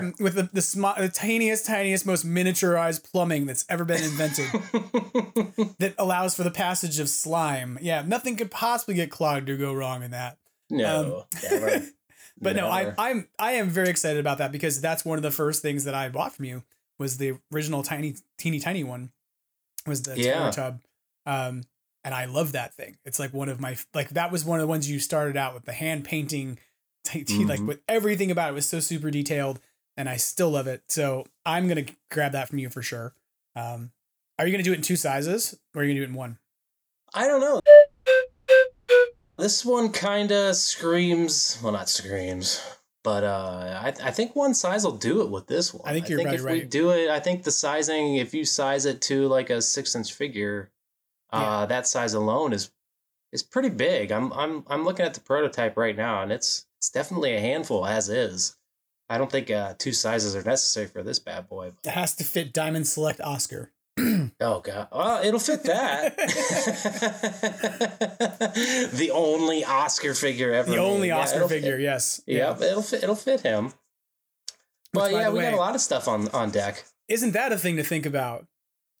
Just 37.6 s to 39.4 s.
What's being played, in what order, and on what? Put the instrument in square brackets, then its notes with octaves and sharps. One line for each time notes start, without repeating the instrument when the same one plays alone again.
[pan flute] D5
C5
C5
B4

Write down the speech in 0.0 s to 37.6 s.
happen with the, the, sm- the tiniest, tiniest, most miniaturized plumbing that's ever been invented that allows for the passage of slime? Yeah, nothing could possibly get clogged or go wrong in that. No, never. But no, I, I'm I am very excited about that because that's one of the first things that I bought from you was the original tiny, teeny, tiny one was the Yeah. Tub. Um, and I love that thing. It's like one of my like that was one of the ones you started out with the hand painting, t- t- like Mhm. with everything about it was so super detailed, and I still love it. So I'm gonna grab that from you for sure. Um, are you gonna do it in two sizes or are you gonna do it in one? I don't know.